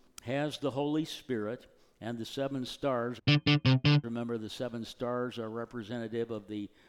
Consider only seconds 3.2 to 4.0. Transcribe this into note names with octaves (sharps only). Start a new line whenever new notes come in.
D3
D3
C3
D3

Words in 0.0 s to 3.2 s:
has the Holy Spirit and the seven stars.